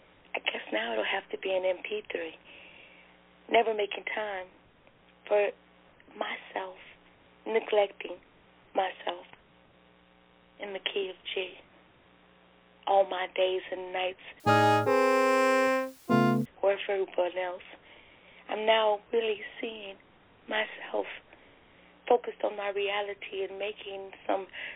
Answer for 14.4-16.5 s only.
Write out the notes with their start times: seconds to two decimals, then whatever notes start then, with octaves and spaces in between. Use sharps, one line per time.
14.46 A2 D#4 G#4 D5 F6
14.86 C4 G#4 B4
16.10 C#3 A3 B3 F4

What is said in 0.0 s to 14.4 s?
I guess now it'll have to be an MP3. Never making time for myself, neglecting myself in the key of G. All my days and nights